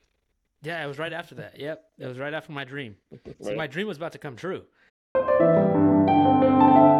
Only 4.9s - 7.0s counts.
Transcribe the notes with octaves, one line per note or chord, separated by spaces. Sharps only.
C5
D5
E3 E5
G3
G2
G2
D3 G5
C4
C4
D3 A5
G5
D3 E5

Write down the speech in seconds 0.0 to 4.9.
yeah it was right after that. Yep. It was right after my dream. So my dream was about to come true.